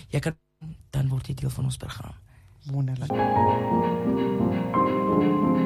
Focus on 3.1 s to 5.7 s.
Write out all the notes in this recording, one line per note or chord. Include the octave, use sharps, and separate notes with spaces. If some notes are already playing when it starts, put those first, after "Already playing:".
Already playing: A#2 G#3 C4 G5
G#5
A#2 G#3 C4 A#5
A#2 F3 A#3
C3 G3 A#3
A#2 F3 C4
D#3 G3 C4 C6
D3 F3 G#3
C3 F3 G#3 C4